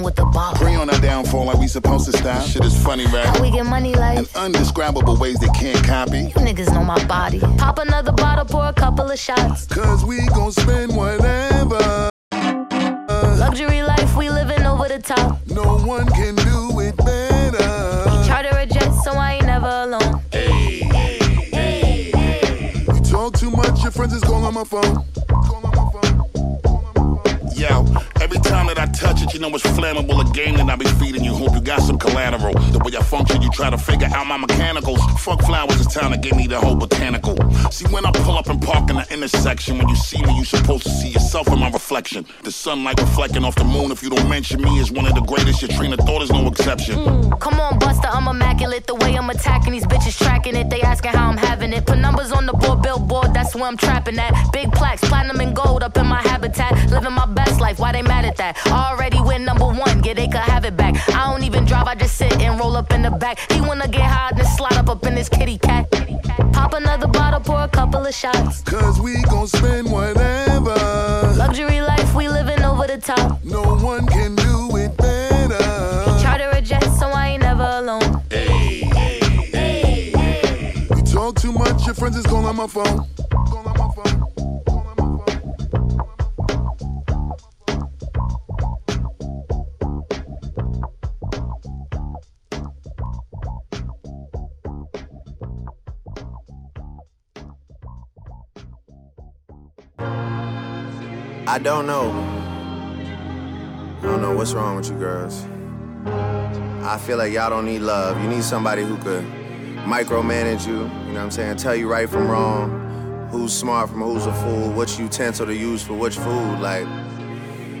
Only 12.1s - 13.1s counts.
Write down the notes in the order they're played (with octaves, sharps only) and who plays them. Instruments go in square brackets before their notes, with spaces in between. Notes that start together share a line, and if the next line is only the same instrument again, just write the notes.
[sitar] G2
[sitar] F#2 [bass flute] C4
[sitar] G2 [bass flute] C4
[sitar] F#2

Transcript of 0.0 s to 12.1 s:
with the ball. Pray on our downfall like we supposed to stop. Shit is funny, right? How we get money like In undescribable ways they can't copy. you niggas know my body. Pop another bottle, pour a couple of shots. Cause we gon' spend whatever.